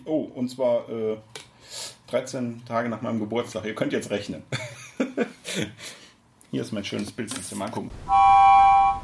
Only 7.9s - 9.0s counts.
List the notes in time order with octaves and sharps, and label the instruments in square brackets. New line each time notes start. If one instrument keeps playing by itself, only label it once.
[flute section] G5 B5 C#6 E6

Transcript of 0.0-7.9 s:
Oh, und zwar äh, 13 Tage nach meinem Geburtstag. Ihr könnt jetzt rechnen. Hier ist mein schönes Bild, du mal angucken.